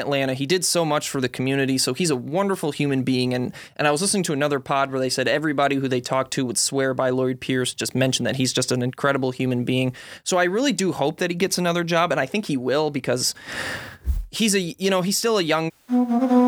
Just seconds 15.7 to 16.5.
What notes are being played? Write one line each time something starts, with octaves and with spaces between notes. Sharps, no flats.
B3
A#3
C4
B3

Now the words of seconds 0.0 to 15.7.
Atlanta. He did so much for the community. So he's a wonderful human being. And and I was listening to another pod where they said everybody who they talked to would swear by Lloyd Pierce. Just mentioned that he's just an incredible human being. So I really do hope that he gets another job, and I think he will because he's a you know he's still a young